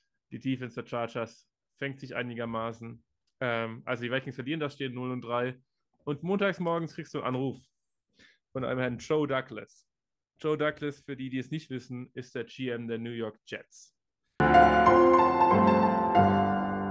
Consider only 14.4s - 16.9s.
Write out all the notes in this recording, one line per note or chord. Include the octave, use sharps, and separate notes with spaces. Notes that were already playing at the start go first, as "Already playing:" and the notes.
Already playing: D2 D3 F3 A3 C4
F5
F2 F3 C4 C6
C6
A5
A5
G2 F3 A3 C4 C6
A5
A5
G1 G2 D3 F5